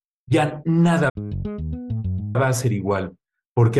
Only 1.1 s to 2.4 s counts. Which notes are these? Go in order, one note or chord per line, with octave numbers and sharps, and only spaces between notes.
G#2
F#1
G#3
D#2
B3
A2
F#2
G#2